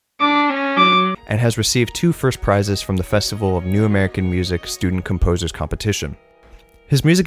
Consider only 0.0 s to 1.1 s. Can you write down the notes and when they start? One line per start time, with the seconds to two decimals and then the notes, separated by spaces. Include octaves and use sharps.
0.21 D4 D6
0.49 C#4
0.77 F#3 D6